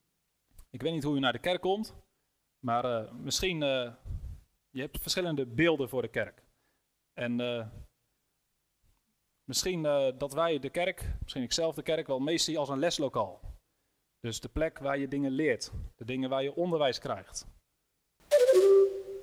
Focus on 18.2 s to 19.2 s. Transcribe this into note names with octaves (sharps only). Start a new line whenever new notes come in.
D5
B4
C5
F#4
G4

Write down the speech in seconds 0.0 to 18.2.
Ik weet niet hoe u naar de kerk komt, maar uh, misschien, uh, je hebt verschillende beelden voor de kerk. En uh, misschien dat wij de kerk, misschien ik zelf de kerk, wel meest als een leslokaal. Dus de plek waar je dingen leert, de dingen waar je onderwijs krijgt.